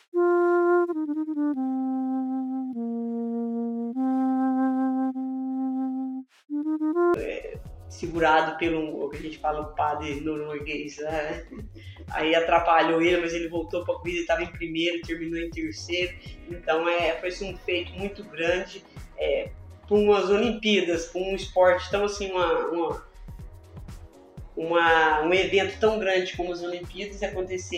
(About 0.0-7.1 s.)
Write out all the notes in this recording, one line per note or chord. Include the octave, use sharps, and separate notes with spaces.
F4
F4
D#4
D4
D#4
D#4
D4
C4
A#3
C4
C4
D4
D#4
D#4
F4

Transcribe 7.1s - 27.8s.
é, segurado pelo, o que a gente fala, o padre norueguês, né? aí atrapalhou ele, mas ele voltou para a corrida, estava em primeiro, terminou em terceiro, então é, foi assim, um feito muito grande é, para umas Olimpíadas, para um esporte tão assim, uma, uma, uma- um evento tão grande como as Olimpíadas, acontecer